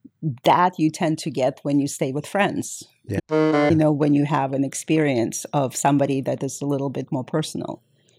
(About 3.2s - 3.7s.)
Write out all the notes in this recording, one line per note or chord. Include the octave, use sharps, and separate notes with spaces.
D#3
D3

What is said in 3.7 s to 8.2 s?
you know, when you have an experience of somebody that is a little bit more personal.